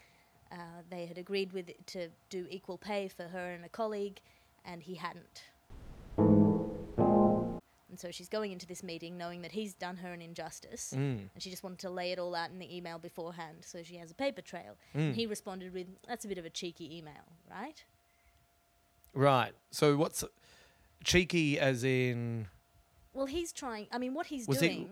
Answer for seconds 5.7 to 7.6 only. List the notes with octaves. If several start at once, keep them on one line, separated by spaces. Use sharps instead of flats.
G#2 E3 A3
A#2 F3 G#3 C4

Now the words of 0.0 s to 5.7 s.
Uh, they had agreed with it to do equal pay for her and a colleague, and he hadn't.